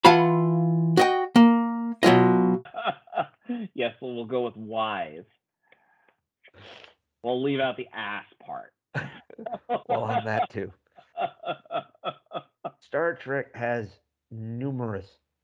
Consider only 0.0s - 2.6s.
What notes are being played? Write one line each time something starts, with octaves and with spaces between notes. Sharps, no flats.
E3 F4 F5 F#5 A5 B5
F#4 D#5 G5
A#3
B2 F#3 F4 D#5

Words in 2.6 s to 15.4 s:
yes, well, we'll go with wise. We'll leave out the ass part. Well, on that too. Star Trek has numerous